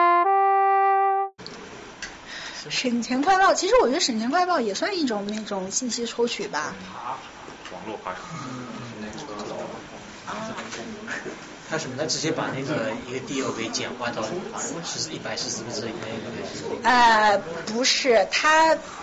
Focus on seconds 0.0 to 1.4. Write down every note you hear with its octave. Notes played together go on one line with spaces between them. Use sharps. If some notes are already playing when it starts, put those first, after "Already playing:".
Already playing: F4
G4